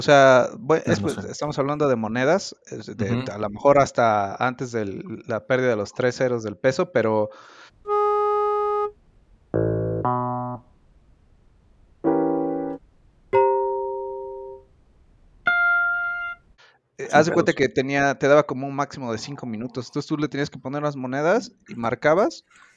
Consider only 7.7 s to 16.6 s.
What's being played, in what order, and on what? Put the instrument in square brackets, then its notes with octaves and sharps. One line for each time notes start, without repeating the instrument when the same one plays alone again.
[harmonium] G#4
[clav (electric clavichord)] A1
B2
[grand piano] E3 C#4 E4 G4 A#4 B4
[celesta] G4 C5 A#5
[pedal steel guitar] F5